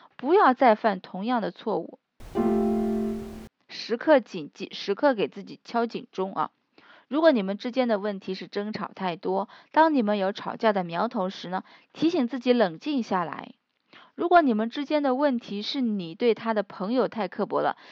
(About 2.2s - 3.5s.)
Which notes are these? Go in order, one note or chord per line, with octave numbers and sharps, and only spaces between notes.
A3 F4 G4